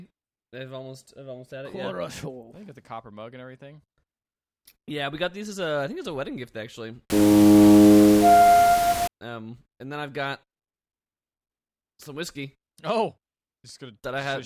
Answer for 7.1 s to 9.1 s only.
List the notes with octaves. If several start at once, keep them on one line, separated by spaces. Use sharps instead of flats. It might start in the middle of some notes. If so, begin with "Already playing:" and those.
G#2
F5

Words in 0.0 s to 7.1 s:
empty. They've almost, I've almost had it. Yeah. Chlorophyll. I think it's a copper mug and everything. Yeah, we got these as a, I think it's a wedding gift actually.